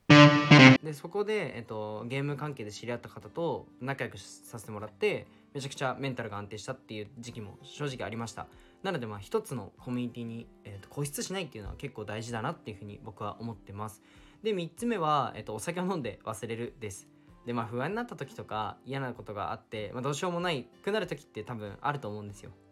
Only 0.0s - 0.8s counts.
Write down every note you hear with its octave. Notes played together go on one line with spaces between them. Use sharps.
D3
D3
C3